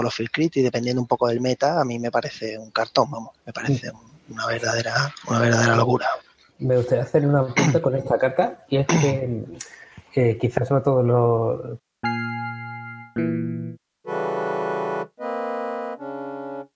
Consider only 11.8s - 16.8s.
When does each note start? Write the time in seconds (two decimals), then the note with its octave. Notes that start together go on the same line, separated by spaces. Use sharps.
12.03 A#2 G#5 F6 C7
13.16 A#2 E3
14.07 C#3 E3 G3 F#4 A4 B4
15.20 A#3 C4 B4 D#5
15.98 C#3 C#4 D4